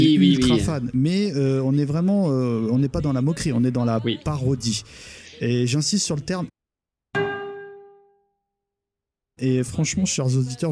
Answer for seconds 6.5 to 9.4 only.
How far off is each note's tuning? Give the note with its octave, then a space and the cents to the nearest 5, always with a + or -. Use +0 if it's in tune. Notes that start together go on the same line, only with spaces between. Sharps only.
G4 +40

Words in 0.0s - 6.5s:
j'étais oui, ultra oui. fan. Mais euh, on est vraiment, euh, on n'est pas dans la moquerie, on est dans la parodie. Et j'insiste sur le terme,